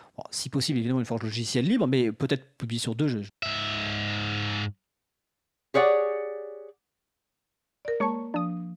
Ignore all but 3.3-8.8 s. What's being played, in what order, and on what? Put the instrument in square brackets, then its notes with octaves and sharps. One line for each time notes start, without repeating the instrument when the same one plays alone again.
[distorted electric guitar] G#2 E5
[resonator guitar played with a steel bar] G4 G#4 C#5 D5 F#5
[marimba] A#4 D5
[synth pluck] G#3 C#5 C#6 [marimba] A#3 A5
[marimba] F3 [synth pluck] D4 D#6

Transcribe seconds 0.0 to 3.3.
Bon, si possible, évidemment, une forge logicielle libre, mais peut-être publier sur deux, je, je